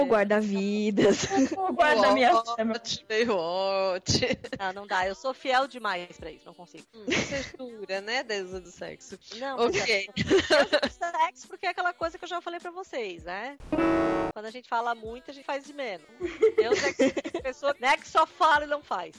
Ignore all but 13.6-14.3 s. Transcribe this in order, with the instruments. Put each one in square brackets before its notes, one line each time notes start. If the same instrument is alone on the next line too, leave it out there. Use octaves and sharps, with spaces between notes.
[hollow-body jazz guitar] D#4
[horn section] F#2 D#3 F#3 A3 [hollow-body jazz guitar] E4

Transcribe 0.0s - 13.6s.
guarda-vidas. O guarda minha chama. Meio ótimo. Não, não dá. Eu sou fiel demais pra isso, não consigo. Hum, Você jura, né, deusa do sexo? Não, Ok. é sexo porque é aquela coisa que eu já falei pra vocês, né?